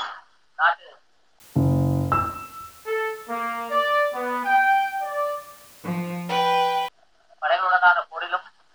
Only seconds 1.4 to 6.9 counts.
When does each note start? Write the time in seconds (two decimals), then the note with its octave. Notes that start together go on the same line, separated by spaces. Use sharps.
1.56 F#1
2.12 E6
2.87 A4
3.29 A#3
3.71 D5
4.13 B3
4.44 G5
5.02 D5
5.84 F3
6.29 B4 G5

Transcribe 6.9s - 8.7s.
படைகளுடனான போரிலும்